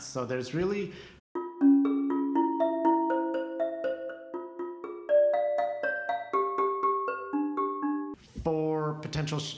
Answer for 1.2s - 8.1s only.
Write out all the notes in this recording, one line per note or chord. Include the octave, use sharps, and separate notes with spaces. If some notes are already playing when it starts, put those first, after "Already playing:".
F4
C#4
G#4
F4
E4
E5
E4
C5
C5
E5
C5
C5
F4
F4
G#4
D5
F5
F5
C#5
F5
G4
G4
G4
B4
D4
G4
D4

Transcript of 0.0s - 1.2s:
So there's really